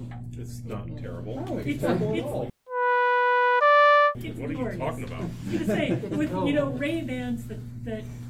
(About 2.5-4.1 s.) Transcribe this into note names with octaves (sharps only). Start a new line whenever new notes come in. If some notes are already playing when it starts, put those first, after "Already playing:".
B4
D5